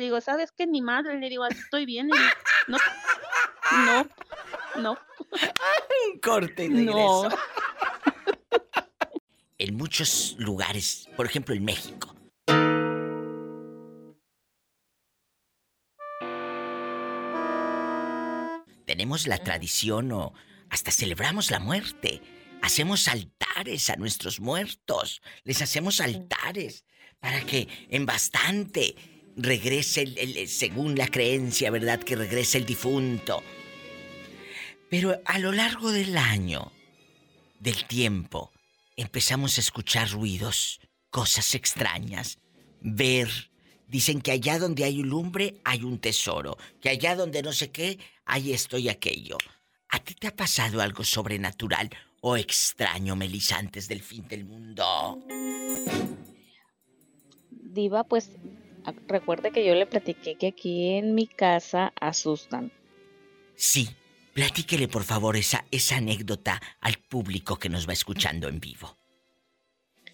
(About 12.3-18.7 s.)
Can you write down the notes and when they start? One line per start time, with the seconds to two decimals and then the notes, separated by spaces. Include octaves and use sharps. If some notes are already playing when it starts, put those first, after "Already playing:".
12.48 D#3 A#3 D#4 A4 B4
16.01 D5
16.22 B3 F4
17.33 D#4 E4 A#4 D#5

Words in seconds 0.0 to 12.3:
Le digo, ¿sabes qué? Ni madre. Le digo, así estoy bien. Le digo, no, no, no, Un corte y no. regreso. En muchos lugares, por ejemplo en México,